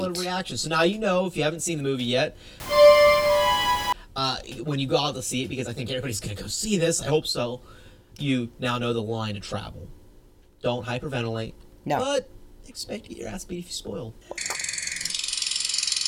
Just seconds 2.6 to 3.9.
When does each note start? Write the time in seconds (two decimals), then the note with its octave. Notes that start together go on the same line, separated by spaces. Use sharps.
2.70 D5 C6
3.24 G#5 B5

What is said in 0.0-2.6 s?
our reaction. So now you know if you haven't seen the movie yet,